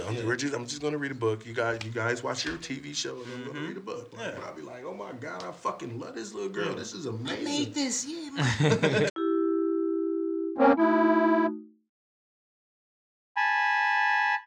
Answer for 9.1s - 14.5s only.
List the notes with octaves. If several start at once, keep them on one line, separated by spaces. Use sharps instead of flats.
E4 G4
A#3 C4 C#4
A3 D#4 E4 F#4
G#5 A5 B5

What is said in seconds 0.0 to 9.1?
I'm, we're just, I'm just gonna read a book. You guys, you guys watch your TV show, and I'm gonna read a book. Like, And I'll be like, oh my god, I fucking love this little girl. This is amazing. this, yeah.